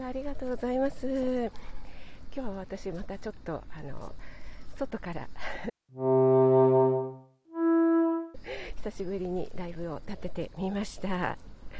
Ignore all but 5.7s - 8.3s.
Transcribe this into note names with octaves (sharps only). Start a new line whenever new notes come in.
C3
E4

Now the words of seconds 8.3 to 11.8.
久しぶりにライブを立ててみました。